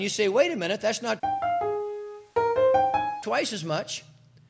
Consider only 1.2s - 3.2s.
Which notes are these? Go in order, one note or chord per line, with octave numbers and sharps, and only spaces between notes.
G5
F5
G#4
A#4
C5
G5
G#5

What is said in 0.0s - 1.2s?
you say, wait a minute, that's not